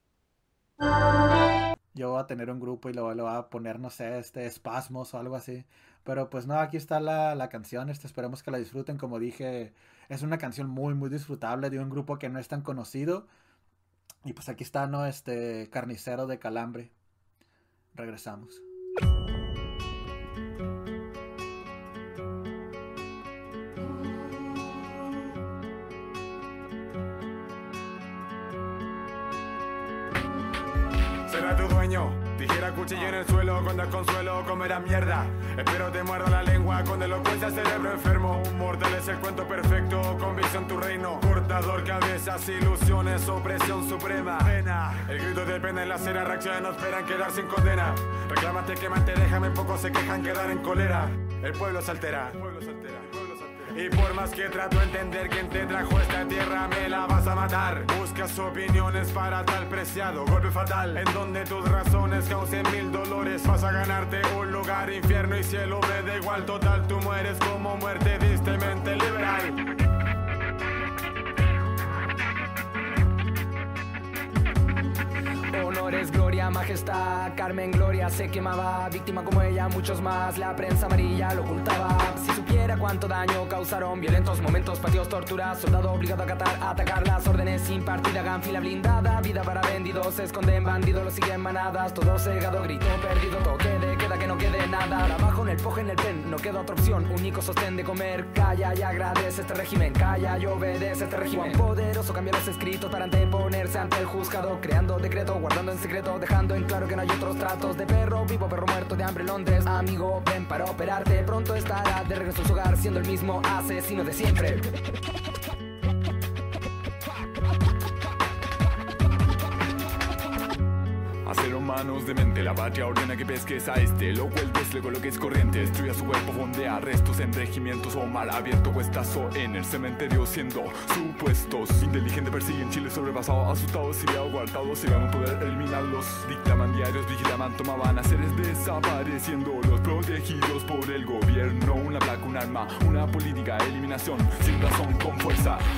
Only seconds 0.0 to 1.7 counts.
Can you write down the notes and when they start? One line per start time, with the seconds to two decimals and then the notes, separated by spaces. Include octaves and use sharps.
0.81 G#1 C4 D4 G6
1.31 E4 G5